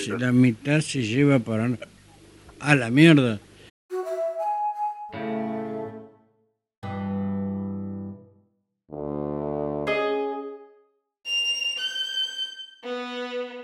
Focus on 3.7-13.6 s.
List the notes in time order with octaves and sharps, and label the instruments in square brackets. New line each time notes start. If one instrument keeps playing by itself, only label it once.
[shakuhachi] F#4
E5
G#5
G#5
[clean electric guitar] A2 C#3 [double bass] A3
[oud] G2 B2 E3
[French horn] D2
[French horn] C#4 [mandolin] G#4 D#5
[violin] F7
G6
B3